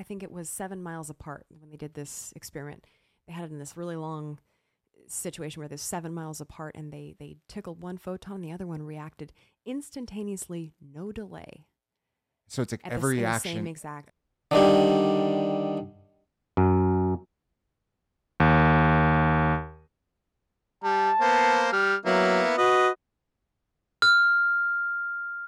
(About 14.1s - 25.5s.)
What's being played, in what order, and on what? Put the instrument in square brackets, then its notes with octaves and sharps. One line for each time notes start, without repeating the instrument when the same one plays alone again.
[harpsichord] D3 D#3 G3
[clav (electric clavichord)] F#2
[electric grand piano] D#2
[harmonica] G3 [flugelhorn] A5
[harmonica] A#3 B3 C5
G3 F6
[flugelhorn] F#3 [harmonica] A#3 B3 E4
[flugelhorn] F#4 [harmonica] B4 D#5
[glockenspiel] F6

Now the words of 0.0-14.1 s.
think it was seven miles apart when they did this experiment. They had it in this really long situation where they're seven miles apart and they, they tickled one photon, the other one reacted instantaneously, no delay. So it's like At every same- action, same exact-